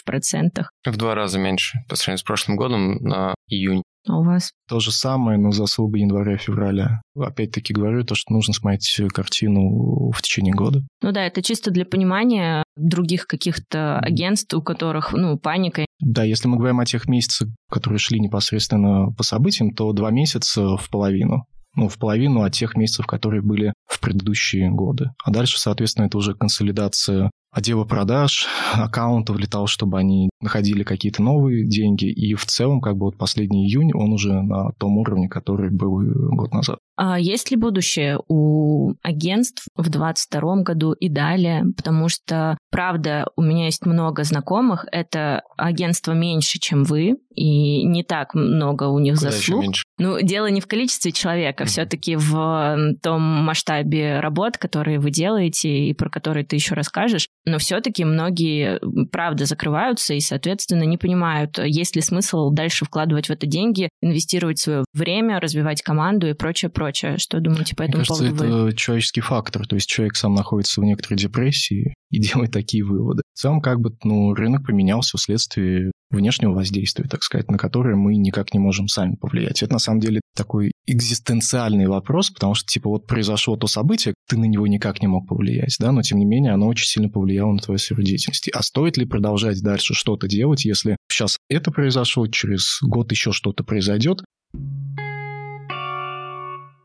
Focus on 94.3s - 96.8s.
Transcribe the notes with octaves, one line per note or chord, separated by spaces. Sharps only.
C#3
G#4
F#4 D5 F5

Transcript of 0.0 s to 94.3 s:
процентах? В два раза меньше по сравнению с прошлым годом на июнь. А у вас? То же самое, но заслуга января-февраля. Опять-таки говорю то, что нужно смотреть картину в течение года. Ну да, это чисто для понимания других каких-то агентств, у которых, ну, паника. Да, если мы говорим о тех месяцах, которые шли непосредственно по событиям, то два месяца в половину ну, в половину от тех месяцев, которые были в предыдущие годы. А дальше, соответственно, это уже консолидация отдела продаж, аккаунтов для того, чтобы они находили какие-то новые деньги. И в целом, как бы вот последний июнь, он уже на том уровне, который был год назад. А есть ли будущее у агентств в 2022 году и далее? Потому что, правда, у меня есть много знакомых, это агентство меньше, чем вы, и не так много у них Куда заслуг. Ну, дело не в количестве человека, mm-hmm. все-таки в том масштабе работ, которые вы делаете и про которые ты еще расскажешь но все-таки многие, правда, закрываются и, соответственно, не понимают, есть ли смысл дальше вкладывать в это деньги, инвестировать свое время, развивать команду и прочее, прочее. Что думаете по этому Мне кажется, поводу? это вы? человеческий фактор, то есть человек сам находится в некоторой депрессии и делает такие выводы. В целом, как бы, ну, рынок поменялся вследствие внешнего воздействия, так сказать, на которое мы никак не можем сами повлиять. Это на самом деле такой экзистенциальный вопрос, потому что, типа, вот произошло то событие, ты на него никак не мог повлиять, да, но тем не менее оно очень сильно повлияло на твою сферу деятельности. А стоит ли продолжать дальше что-то делать, если сейчас это произошло, через год еще что-то произойдет,